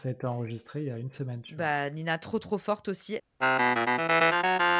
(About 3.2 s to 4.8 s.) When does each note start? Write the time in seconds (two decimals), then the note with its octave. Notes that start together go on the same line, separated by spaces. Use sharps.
3.41 C3
3.58 B2
3.75 A#2
3.86 B2
3.97 E3
4.09 E3
4.20 E3
4.31 F3
4.43 F#3
4.59 F3